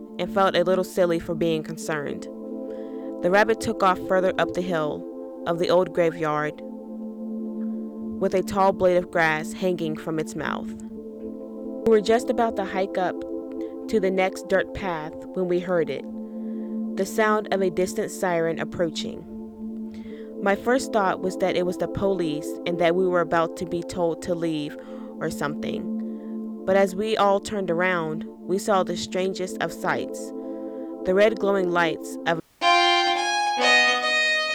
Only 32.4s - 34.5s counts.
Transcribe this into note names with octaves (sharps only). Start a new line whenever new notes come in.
F4 G5
G#5
B3 D#5
D#5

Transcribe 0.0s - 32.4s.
and felt a little silly for being concerned. The rabbit took off further up the hill of the old graveyard with a tall blade of grass hanging from its mouth. We were just about to hike up to the next dirt path when we heard it the sound of a distant siren approaching. My first thought was that it was the police and that we were about to be told to leave or something. But as we all turned around, we saw the strangest of sights the red glowing lights of